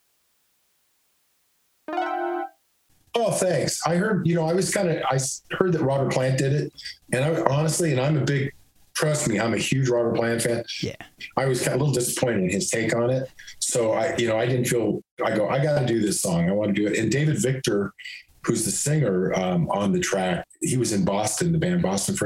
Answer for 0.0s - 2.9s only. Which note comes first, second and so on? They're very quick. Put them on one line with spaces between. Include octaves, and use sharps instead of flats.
D#4 F4 F#5 E5 G5